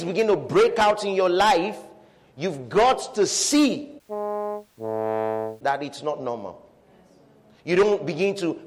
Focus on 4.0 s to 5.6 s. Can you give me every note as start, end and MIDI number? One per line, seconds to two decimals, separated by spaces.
4.11 4.56 56
4.80 5.51 45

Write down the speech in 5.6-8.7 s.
that it's not normal. You don't begin to